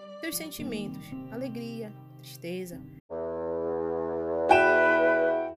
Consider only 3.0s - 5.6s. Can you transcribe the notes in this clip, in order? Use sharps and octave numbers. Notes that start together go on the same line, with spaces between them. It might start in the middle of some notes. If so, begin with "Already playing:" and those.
E2
E4 F#4 B4 G5 E7